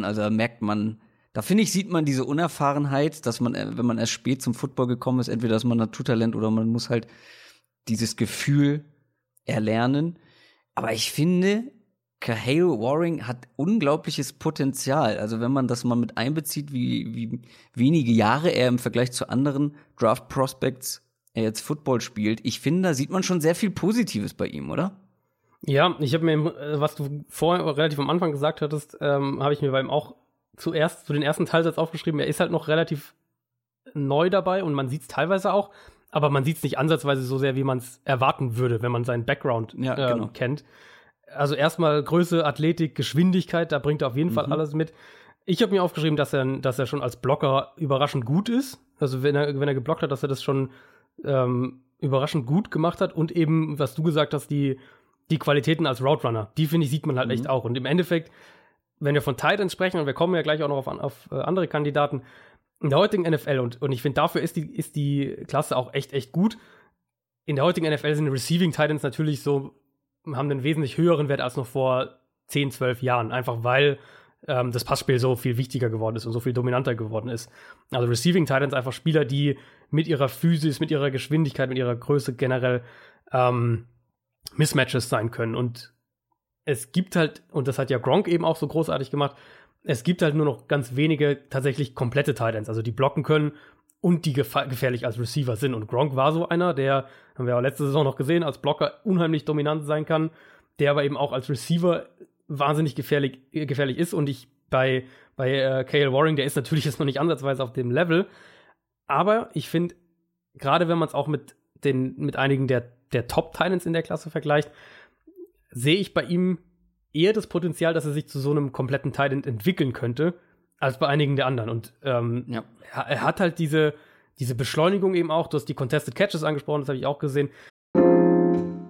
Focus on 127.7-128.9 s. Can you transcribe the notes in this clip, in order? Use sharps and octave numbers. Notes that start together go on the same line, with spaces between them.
F3 G#3 C4 C#4 D#4 F4